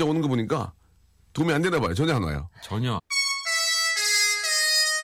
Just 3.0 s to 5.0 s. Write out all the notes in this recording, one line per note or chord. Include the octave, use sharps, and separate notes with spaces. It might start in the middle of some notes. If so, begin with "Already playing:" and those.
C#6
E5
G#4
D#5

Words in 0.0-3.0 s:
오는 거 보니까 도움이 안 되나 봐요. 전혀 안 와요. 전혀